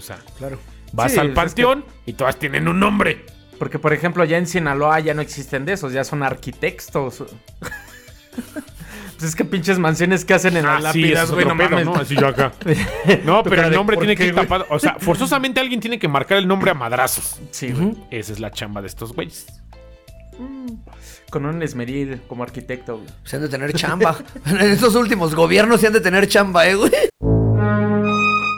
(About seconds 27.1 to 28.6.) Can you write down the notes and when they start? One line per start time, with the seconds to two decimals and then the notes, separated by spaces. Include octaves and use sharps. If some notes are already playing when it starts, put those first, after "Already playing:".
27.22 A1
27.57 G#3
28.08 D#6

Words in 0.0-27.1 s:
O sea, Claro. Vas Sí, al es panteón y todas tienen un nombre. Porque, por ejemplo, ya en Sinaloa ya no existen de esos, ya son arquitectos. pues es que pinches mansiones que hacen en las Ah, sí, lápidas, eso güey, es no mames. ¿no? Así yo acá. No, pero el nombre ¿por tiene que ir tapado. O sea, forzosamente alguien tiene que marcar el nombre a madrazos. Sí, güey. Esa es la chamba de estos güeyes. Con un esmeril como arquitecto, güey. Se han de tener chamba. en estos últimos gobiernos se han de tener chamba, eh, güey.